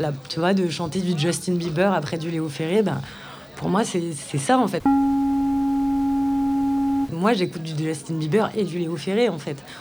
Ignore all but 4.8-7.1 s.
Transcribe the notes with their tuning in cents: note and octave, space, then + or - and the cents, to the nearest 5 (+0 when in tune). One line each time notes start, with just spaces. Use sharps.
C#4 -10